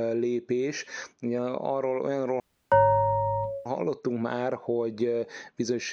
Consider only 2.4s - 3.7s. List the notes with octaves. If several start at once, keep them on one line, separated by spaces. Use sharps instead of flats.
G1 G#2 C#5 A#5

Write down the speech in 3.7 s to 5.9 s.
hallottunk már, hogy bizonyos